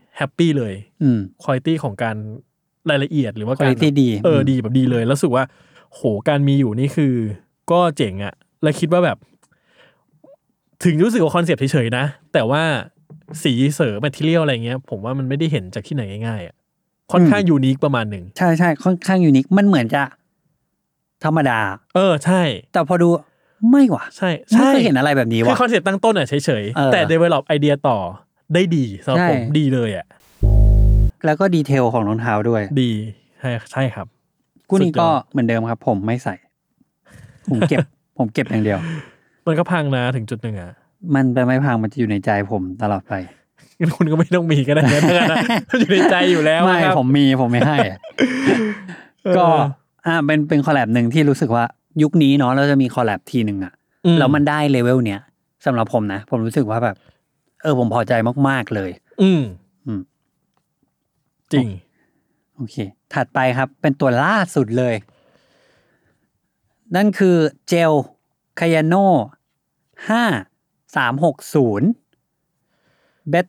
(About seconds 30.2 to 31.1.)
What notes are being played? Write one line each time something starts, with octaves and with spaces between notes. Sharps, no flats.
G#1